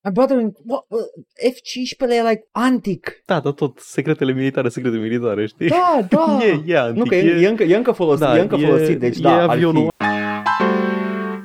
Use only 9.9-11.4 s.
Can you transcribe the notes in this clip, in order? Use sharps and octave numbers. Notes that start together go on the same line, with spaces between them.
G#2 G#3 D#5 G#5 A6
G#5 A5 B5 C6 E6 G6
G3 A3 F#4 C5